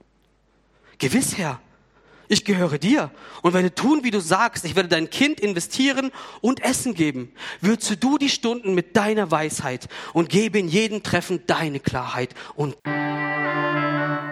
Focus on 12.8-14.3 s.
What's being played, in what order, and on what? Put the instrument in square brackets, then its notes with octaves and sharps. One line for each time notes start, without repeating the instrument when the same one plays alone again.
[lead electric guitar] D3 [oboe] G4
[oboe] G4
F4
E4
F#4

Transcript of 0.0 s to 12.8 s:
Gewiss, Herr, ich gehöre dir und werde tun, wie du sagst. Ich werde dein Kind investieren und Essen geben. Würze du die Stunden mit deiner Weisheit und gebe in jedem Treffen deine Klarheit und